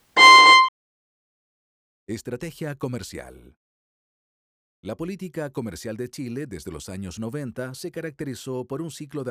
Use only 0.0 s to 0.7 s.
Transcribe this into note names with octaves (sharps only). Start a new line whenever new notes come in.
C6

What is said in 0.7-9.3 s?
Estrategia comercial. La política comercial de Chile desde los años 90 se caracterizó por un ciclo de